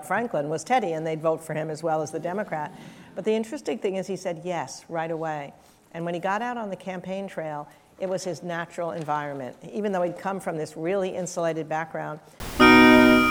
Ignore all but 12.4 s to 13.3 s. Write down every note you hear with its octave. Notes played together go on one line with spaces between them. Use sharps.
B2 D#4 D#6 F6 D7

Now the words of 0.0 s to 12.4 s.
Franklin was Teddy, and they'd vote for him as well as the Democrat. But the interesting thing is he said yes right away. And when he got out on the campaign trail, it was his natural environment. Even though he'd come from this really insulated background,